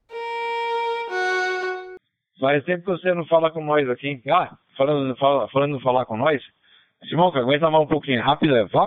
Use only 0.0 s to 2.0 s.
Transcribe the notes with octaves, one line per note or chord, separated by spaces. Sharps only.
A#4
F#4